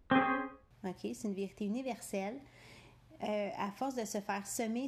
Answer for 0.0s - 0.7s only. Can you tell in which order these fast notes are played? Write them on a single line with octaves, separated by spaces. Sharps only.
C4 G#4 C#4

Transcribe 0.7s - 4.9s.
c'est une vérité universelle, euh, à force de se faire semer